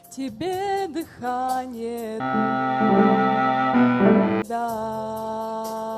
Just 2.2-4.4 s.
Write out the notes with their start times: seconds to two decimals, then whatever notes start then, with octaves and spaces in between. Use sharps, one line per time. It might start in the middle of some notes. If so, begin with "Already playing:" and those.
Already playing: C3
2.33 A3
2.80 A3
2.89 G3
2.97 A3
3.73 B2 B3
4.00 G3
4.05 A3
4.13 G2
4.20 A2